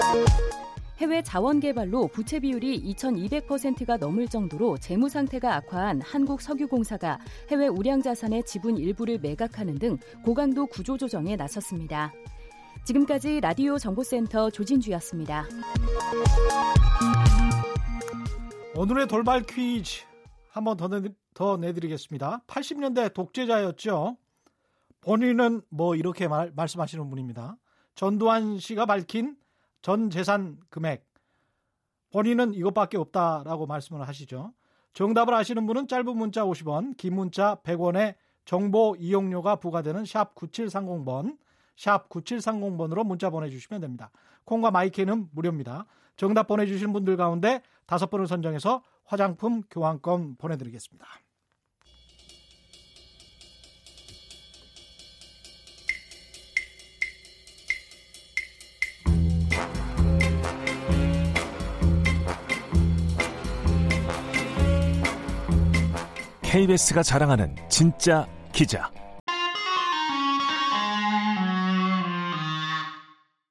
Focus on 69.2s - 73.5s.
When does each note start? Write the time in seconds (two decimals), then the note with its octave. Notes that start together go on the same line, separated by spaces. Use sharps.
69.28 F4
69.55 G#4
69.66 F#4
69.76 F4
69.92 D#4
70.09 C#4
70.40 C#4
70.49 D#4
70.56 C#4
70.72 G#3
71.36 F#3
72.00 F3
72.32 D#3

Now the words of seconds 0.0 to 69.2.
해외 자원 개발로 부채 비율이 2200%가 넘을 정도로 재무 상태가 악화한 한국석유공사가 해외 우량 자산의 지분 일부를 매각하는 등 고강도 구조 조정에 나섰습니다. 지금까지 라디오 정보센터 조진주였습니다. 오늘의 돌발 퀴즈 한 번 더, 내, 더 내드리겠습니다. 80년대 독재자였죠. 본인은 뭐 이렇게 말, 말씀하시는 분입니다. 전두환 씨가 밝힌 전 재산 금액. 본인은 이것밖에 없다라고 말씀을 하시죠. 정답을 아시는 분은 짧은 문자 50원, 긴 문자 100원에 정보 이용료가 부과되는 샵 9730번, 샵 9730번으로 문자 보내주시면 됩니다. 콩과 마이크는 무료입니다. 정답 보내주신 분들 가운데 다섯 분을 선정해서 화장품 교환권 보내드리겠습니다. KBS가 자랑하는 진짜 기자